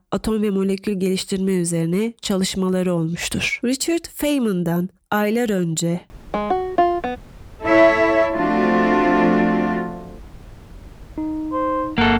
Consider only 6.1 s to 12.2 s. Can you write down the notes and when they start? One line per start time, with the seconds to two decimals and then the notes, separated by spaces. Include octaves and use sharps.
6.34 G#3
6.50 F#4
6.78 F4
7.04 B3
7.64 E4 A4 C#5 E5
8.34 F3 A3 C4 D4 F4 F#4
11.18 D#4
11.52 C5
11.98 G1 G2 A#3 A4 F#5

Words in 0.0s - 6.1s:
atom ve molekül geliştirme üzerine çalışmaları olmuştur. Richard Feynman'dan aylar önce